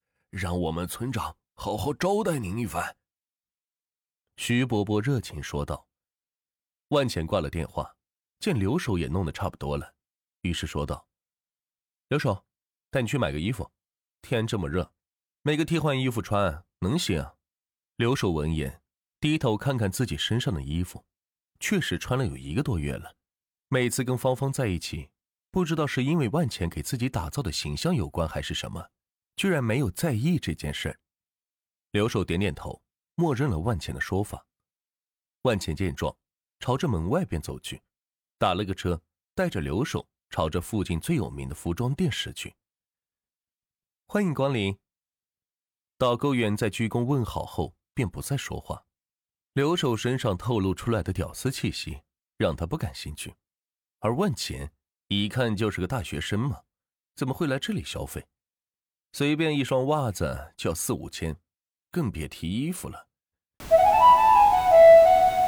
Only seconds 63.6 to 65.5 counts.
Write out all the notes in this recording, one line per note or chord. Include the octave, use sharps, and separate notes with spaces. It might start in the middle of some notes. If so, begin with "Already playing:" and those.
E5
F#5
G#5
A5
B5
A5
G#5
F#5
E5
F#5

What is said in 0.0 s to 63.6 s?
让我们村长好好招待您一番。”徐伯伯热情说道。万钱挂了电话，见刘守也弄得差不多了，于是说道：“刘守，带你去买个衣服。天这么热，每个替换衣服穿能行？刘守闻言，低头看看自己身上的衣服，确实穿了有一个多月了。每次跟芳芳在一起，不知道是因为万钱给自己打造的形象有关，还是什么，居然没有在意这件事。刘守点点头，默认了万钱的说法。万钱见状，朝着门外边走去，打了个车，带着刘守朝着附近最有名的服装店驶去。欢迎光临。导购员在鞠躬问好后，便不再说话。刘守身上透露出来的屌丝气息，让他不感兴趣。而万钱一看就是个大学生嘛，怎么会来这里消费？随便一双袜子就要四五千，更别提衣服了。